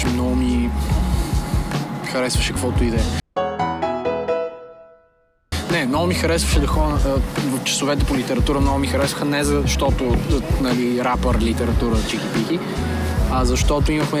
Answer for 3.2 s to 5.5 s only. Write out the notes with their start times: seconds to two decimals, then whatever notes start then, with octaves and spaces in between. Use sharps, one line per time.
3.36 E1 C#5 F#5
3.59 E2 F#5 B5
3.82 B2 E5 G#5
4.05 E1 B4 E5
4.28 B4 E5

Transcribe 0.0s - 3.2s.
че много ми харесваше каквото и да е.